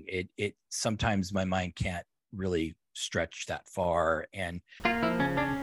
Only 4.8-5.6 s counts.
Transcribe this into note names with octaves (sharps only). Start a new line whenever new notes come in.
A#3 F4
F3 E4
C#3 C#4
C#4 D4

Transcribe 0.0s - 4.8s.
It it sometimes my mind can't really stretch that far, and